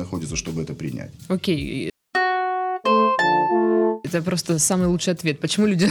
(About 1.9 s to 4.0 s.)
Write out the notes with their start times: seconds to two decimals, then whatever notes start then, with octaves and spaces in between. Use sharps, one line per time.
2.15 F#4
2.85 A3 C5
3.19 D#2 D3 F3 A5
3.50 A3 F4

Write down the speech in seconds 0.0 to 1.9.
находится, чтобы это принять. Окей,